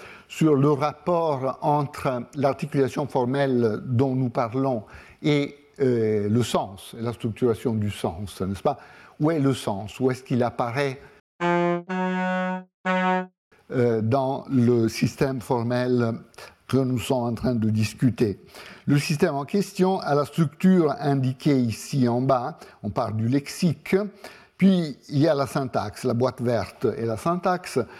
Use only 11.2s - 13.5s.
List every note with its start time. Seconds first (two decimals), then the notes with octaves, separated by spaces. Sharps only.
11.41 F3
11.89 F#3
12.86 F#3